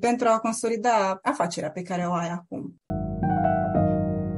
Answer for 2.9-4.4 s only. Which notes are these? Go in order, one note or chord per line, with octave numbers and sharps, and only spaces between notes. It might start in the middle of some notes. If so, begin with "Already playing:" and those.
Already playing: G#1 F#2 D#3 E5 F#5
G#1 F#2 D#3 G5
F#5
F5
E5 F#5
E5
G#1 F#2 D#3 D#5 F5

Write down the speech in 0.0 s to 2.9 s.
pentru a consolida afacerea pe care o ai acum.